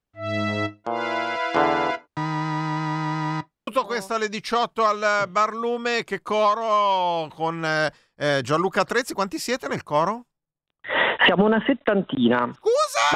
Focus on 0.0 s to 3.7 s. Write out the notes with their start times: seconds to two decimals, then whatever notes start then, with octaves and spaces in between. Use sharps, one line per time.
0.16 G#2 E5
0.87 A#2 E4 B4 F5
1.55 E2 D3
2.17 D#3 B5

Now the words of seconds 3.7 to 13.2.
Tutto questo alle 18 al Barlume, che coro con eh, eh, Gianluca Trezzi. Quanti siete nel coro? Siamo una settantina, Scusa!